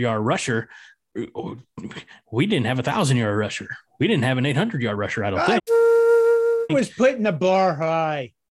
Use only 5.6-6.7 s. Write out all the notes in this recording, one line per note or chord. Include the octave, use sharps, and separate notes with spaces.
A#4